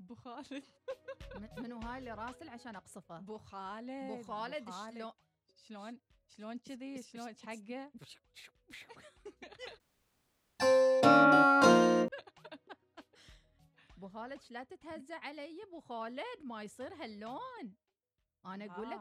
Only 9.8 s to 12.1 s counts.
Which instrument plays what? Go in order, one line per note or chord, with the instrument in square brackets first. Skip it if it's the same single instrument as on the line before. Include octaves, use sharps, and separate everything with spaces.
[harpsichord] C4 G5 A5
[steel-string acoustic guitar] D#3 D4 [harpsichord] A#3 [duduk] C#4
[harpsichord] F#4
[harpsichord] F3 A#4 C5 [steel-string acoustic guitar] A#3 D#4